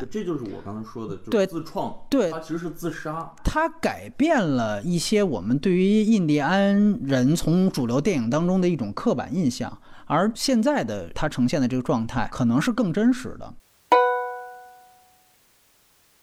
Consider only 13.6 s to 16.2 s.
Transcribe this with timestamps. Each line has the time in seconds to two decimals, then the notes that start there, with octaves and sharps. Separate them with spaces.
13.92 B4 F#5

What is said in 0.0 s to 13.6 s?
这就是我刚才说的，对自创，对，他其实是自杀。他改变了一些我们对于印第安人从主流电影当中的一种刻板印象，而现在的他呈现的这个状态可能是更真实的。